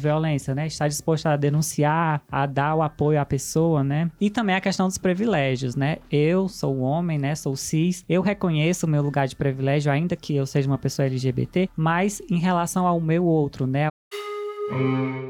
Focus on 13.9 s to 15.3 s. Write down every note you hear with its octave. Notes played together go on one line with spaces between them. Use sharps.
G#4
C3